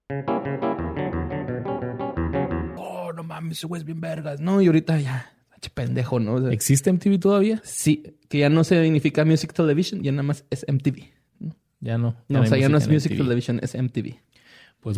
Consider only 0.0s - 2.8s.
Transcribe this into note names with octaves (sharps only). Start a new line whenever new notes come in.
C#3
G3 A#3 C#4 E4
C#3
G3 A#3 C#4 E4
E2
D3 F#3
E2
D3 F#3
B2
G3 C#4
B2
G3 C#4
E2
C#3 F#3 C#4
E2